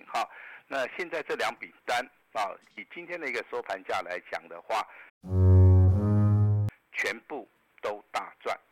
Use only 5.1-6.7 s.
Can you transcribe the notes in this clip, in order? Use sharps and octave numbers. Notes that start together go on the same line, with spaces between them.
F#2
G#2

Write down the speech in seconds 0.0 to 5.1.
哈，那现在这两笔单啊，以今天的一个收盘价来讲的话，